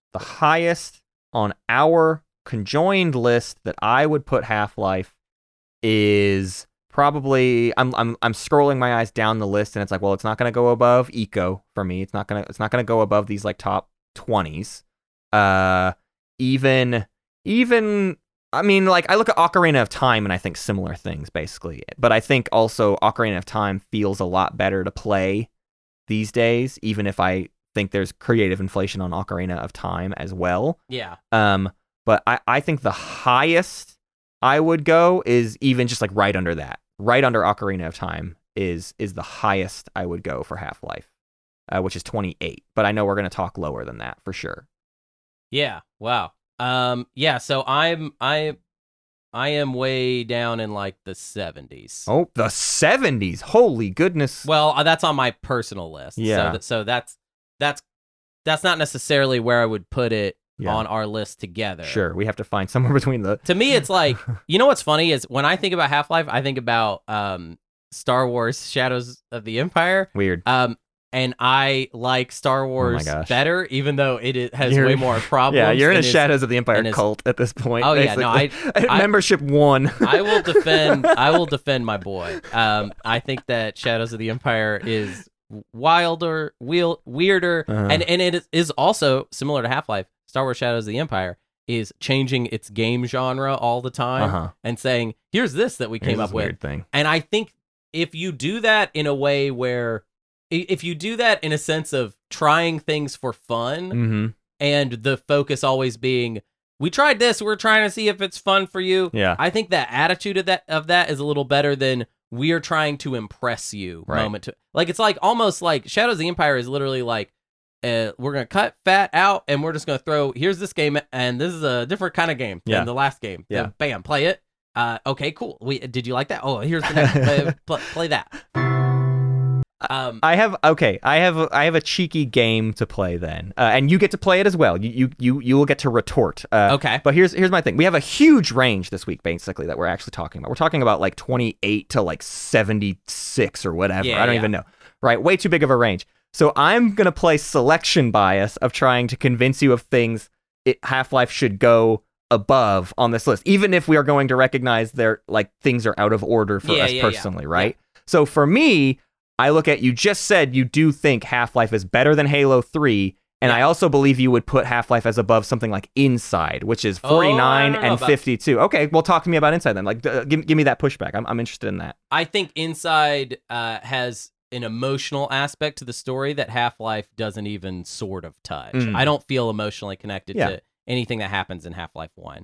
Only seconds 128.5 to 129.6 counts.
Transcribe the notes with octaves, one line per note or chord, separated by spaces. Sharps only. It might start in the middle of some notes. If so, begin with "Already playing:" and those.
C3 B3 E4 C#6 A6 C7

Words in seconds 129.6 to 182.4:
Um, I have okay. I have I have a cheeky game to play then, uh, and you get to play it as well. You you you, you will get to retort. Uh, okay. But here's here's my thing. We have a huge range this week, basically, that we're actually talking about. We're talking about like 28 to like 76 or whatever. Yeah, I don't yeah. even know. Right? Way too big of a range. So I'm gonna play selection bias of trying to convince you of things it Half Life should go above on this list, even if we are going to recognize their like things are out of order for Yeah, us personally, right? So for me, I look at you just said you do think Half Life is better than Halo 3. And Yeah. I also believe you would put Half Life as above something like Inside, which is Oh, 49 don't and about- 52. Okay, well, talk to me about Inside then. Like, uh, give, give me that pushback. I'm, I'm interested in that. I think Inside uh, has an emotional aspect to the story that Half Life doesn't even sort of touch. Mm. I don't feel emotionally connected Yeah. to anything that happens in Half Life One.